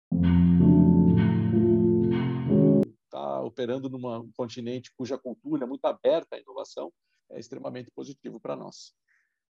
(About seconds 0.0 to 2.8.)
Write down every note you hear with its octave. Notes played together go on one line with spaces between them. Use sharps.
F2
C#3 F#3 A3 D4
A2
F3 A3
C3
D#3 G#3 C#4 F#4